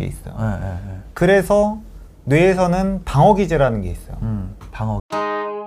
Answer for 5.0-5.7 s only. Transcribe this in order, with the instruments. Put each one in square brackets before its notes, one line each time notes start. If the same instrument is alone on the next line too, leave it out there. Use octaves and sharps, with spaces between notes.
[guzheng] G#3 [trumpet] D#4